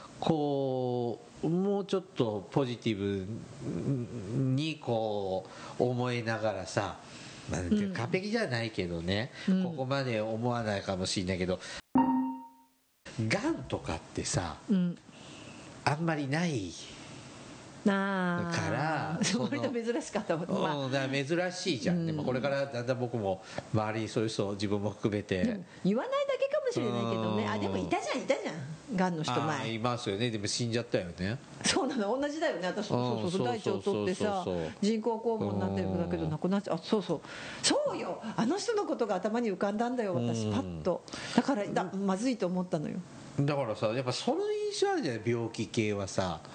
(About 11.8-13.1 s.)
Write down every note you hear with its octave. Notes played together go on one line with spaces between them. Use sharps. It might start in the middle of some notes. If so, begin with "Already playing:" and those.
C4 A#5